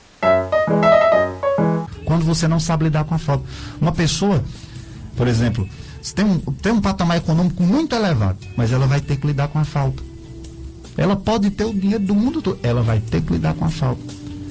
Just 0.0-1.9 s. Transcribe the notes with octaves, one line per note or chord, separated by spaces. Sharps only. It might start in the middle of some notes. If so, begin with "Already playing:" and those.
F#2 E5
D#5
E3 G#3
E5
D#5
E5
F#2 D#5
C#5
E3 G#3